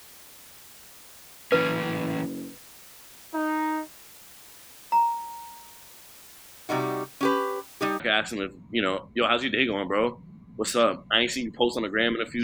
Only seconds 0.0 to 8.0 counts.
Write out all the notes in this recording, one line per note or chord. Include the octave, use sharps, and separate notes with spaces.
F#1 E3 C#4 B4
D#4
A#5
C3 G3 D#4 F#4
C#4 G4 B4
G3 D#4 G4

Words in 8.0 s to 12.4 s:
can ask them if you know, yo, how's your day going, bro? What's up? I ain't seen you post on the gram in a few